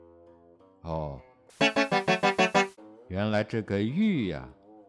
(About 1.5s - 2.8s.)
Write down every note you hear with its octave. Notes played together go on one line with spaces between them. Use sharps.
A3 C#4
A3 C#4
G3 B3
F#3 A3
G3 B3
F#3 A3
G3 B3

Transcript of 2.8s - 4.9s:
原来这个欲呀，